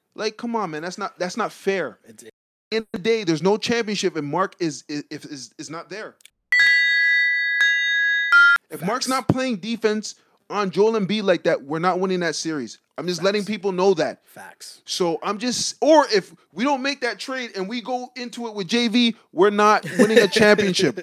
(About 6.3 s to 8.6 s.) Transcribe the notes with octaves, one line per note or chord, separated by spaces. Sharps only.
B6
G#6
B6
G#6
F6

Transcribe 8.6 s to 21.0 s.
If Mark's not playing defense on Joel Embiid like that, we're not winning that series. I'm just letting people know that. facts. So I'm just, or if we don't make that trade and we go into it with JV, we're not winning a championship.